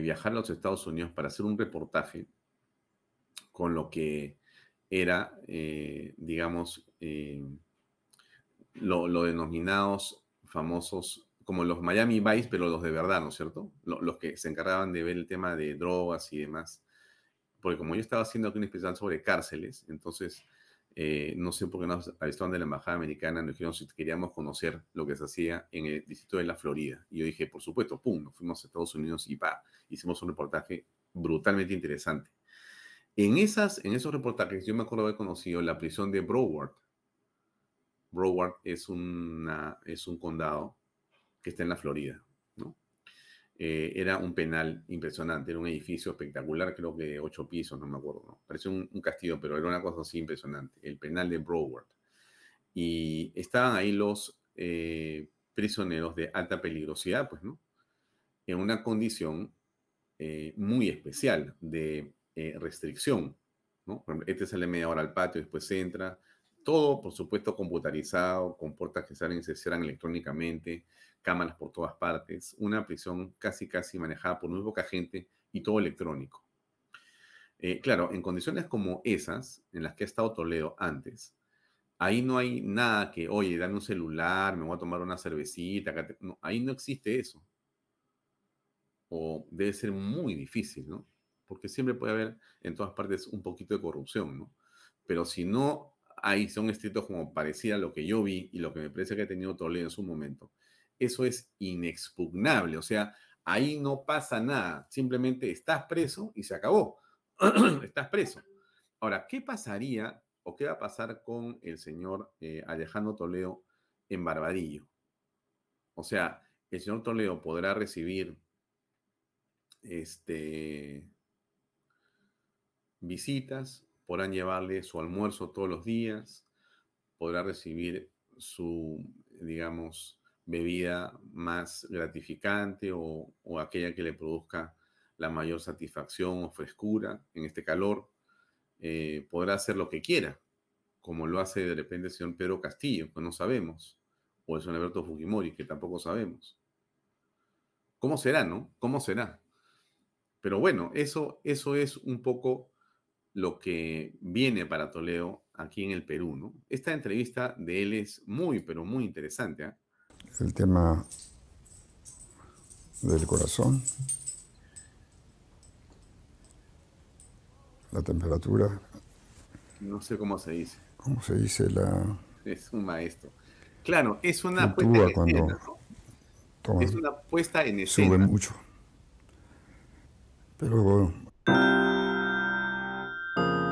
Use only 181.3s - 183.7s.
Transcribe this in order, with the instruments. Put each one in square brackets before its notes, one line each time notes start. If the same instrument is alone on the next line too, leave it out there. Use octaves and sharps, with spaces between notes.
[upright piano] C2 C3 G3 C4 F4 [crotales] G6
[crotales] F6
G6
[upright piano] F2 C#3 F3 A#3 [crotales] D#6